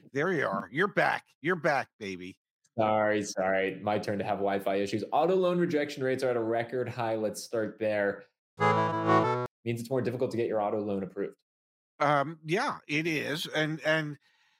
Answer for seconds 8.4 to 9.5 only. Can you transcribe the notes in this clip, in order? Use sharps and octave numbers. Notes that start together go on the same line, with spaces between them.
A2 E3 G#4
E4
A2 E3 E4
F#4
B2 A4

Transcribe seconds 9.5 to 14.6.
Means it's more difficult to get your auto loan approved. Um, yeah, it is, and and